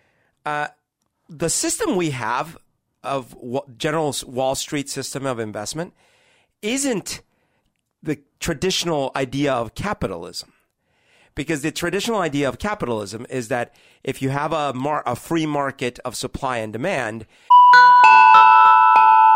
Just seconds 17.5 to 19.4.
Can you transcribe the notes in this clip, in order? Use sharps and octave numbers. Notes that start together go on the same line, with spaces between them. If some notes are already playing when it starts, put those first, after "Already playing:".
Already playing: B5
F#6
A5 E7
E6
E6
A5